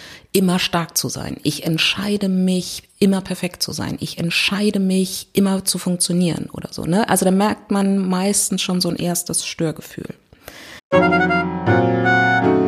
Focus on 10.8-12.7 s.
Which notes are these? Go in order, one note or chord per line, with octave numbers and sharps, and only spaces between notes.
F2 D#3 F#3 C#5
F5
F5
F#5
F5
A#2 F#3 C4 F4 F#5
F#5
F#2 D#3 A3 D#4 F#4